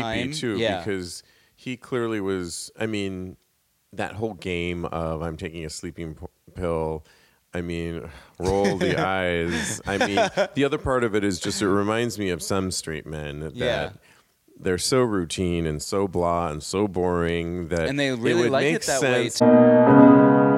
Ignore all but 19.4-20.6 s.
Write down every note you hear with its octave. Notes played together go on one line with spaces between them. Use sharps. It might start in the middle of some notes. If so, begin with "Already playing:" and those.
Already playing: B2 A#3 D#4
C#3 G#3 B3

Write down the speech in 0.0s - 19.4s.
time, too, yeah, because he clearly was. I mean, that whole game of I'm taking a sleeping pill. I mean, roll the eyes. I mean, the other part of it is just it reminds me of some straight men that Yeah. they're so routine and so blah and so boring that And they it really would like make it that way, sense